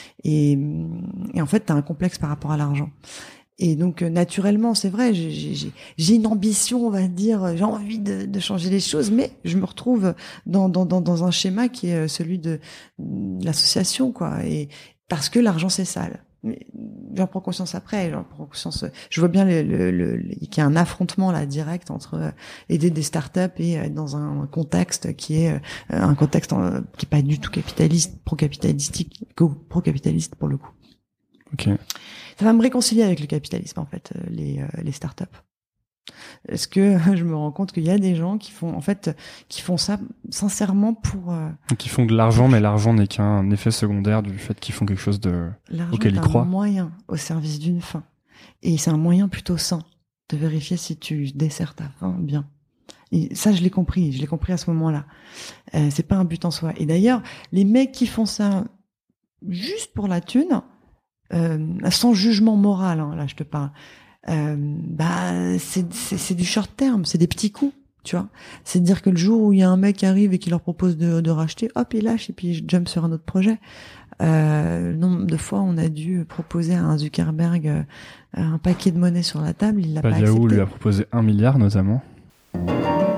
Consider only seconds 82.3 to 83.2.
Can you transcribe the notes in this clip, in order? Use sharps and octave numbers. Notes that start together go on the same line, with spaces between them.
F2
B2 D3 E3 G#3 A#3 C#4
C#2 E3 D4 G5 A#5
F#3 A3